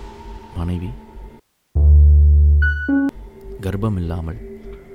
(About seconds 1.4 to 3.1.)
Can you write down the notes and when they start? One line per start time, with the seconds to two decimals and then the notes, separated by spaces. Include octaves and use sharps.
1.75 D2
2.62 F#6
2.89 C#4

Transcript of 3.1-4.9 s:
கர்ப்பம் இல்லாமல்